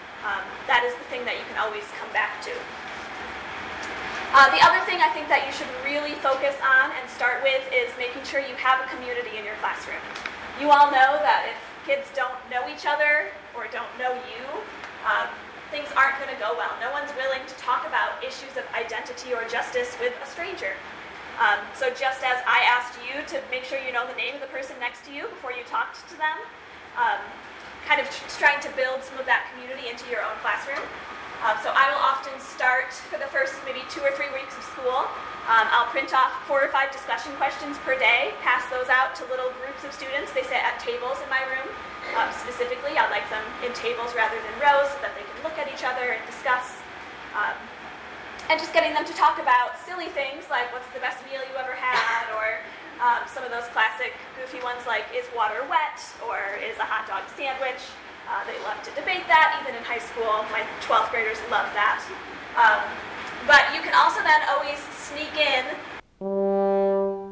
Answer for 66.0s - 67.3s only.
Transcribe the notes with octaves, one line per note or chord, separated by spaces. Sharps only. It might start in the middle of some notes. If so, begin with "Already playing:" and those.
G3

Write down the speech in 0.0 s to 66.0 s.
um, that is the thing that you can always come back to. Uh, the other thing I think that you should really focus on and start with is making sure you have a community in your classroom. You all know that if kids don't know each other or don't know you, um, things aren't going to go well. No one's willing to talk about issues of identity or justice with a stranger. Um, so just as I asked you to make sure you know the name of the person next to you before you talked to them, um, kind of trying to build some of that community into your own classroom. Um, so I will often start for the first maybe two or three weeks of school. Um, I'll print off four or five discussion questions per day, pass those out to little groups of students. They sit at tables in my room. Um, specifically, I like them in tables rather than rows so that they can look at each other and discuss. Um, and just getting them to talk about silly things like what's the best meal you ever had, or um, some of those classic goofy ones like is water wet, or is a hot dog sandwich. Uh, they love to debate that, even in high school. My 12th graders love that. Um, but you can also then always sneak in